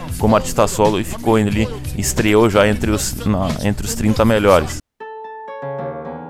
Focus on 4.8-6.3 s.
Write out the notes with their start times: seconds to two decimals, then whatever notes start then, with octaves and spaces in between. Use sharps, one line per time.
5.00 A4
5.24 A5
5.48 C#5
5.62 C#3
5.78 D#2
6.05 E2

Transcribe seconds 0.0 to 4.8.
como artista solo e ficou ali, estreou já entre os, na, entre os 30 melhores.